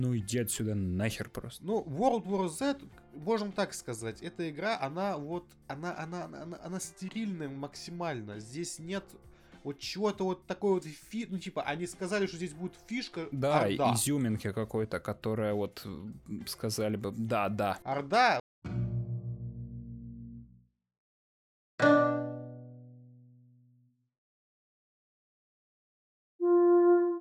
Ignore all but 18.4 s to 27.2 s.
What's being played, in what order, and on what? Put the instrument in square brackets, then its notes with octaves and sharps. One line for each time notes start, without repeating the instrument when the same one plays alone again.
[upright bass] B1 A#2
[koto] B2 D4
[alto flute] F4